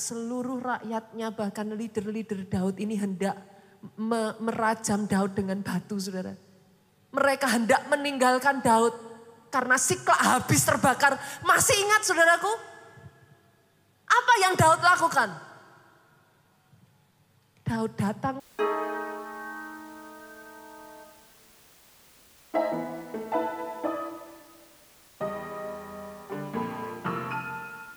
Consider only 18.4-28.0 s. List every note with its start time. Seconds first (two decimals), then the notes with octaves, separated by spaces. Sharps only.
18.59 A3 D#4 G#4
22.54 E4 C5 D#5 E5 G#5 A#5
22.72 E3 B3
23.14 A3
23.32 E4 B4 E5 A5
23.84 E4 D5 D#6
25.20 E2 G3 D#5
26.29 D3 G3
26.54 F2 A#2 A3 B5
27.04 F1 F3 A#3 C#6 E6
27.31 A5 F6 D#7